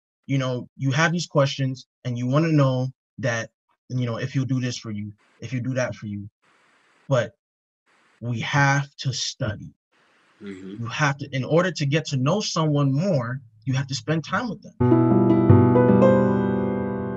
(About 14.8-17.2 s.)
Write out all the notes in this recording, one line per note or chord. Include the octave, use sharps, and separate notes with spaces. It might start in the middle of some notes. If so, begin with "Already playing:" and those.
Already playing: B2
E4
G3 F4
E4
B2
B4
G3
C5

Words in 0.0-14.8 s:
you know, you have these questions and you want to know that, you know, if you do this for you, if you do that for you, but we have to study. hmm You have to, in order to get to know someone more, you have to spend time with them.